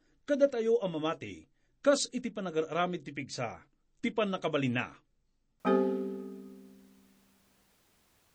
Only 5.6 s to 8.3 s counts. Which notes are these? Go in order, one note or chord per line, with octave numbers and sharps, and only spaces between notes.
G3 B3 C4 G4 A4 C5